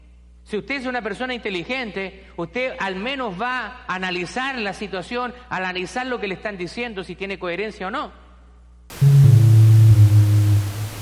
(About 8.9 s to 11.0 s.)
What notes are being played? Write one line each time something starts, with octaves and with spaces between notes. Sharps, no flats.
C#3
A2
G#2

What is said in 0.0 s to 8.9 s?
si usted es una persona inteligente, usted al menos va a analizar la situación, a analizar lo que le están diciendo, si tiene coherencia o no.